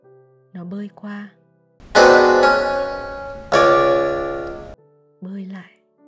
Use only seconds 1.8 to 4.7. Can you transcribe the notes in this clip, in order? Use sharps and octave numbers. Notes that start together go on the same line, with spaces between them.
G#3 B3 C4 D4 D#4 F#4
C#4
C#2 C#5 D5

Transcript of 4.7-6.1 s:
bơi lại,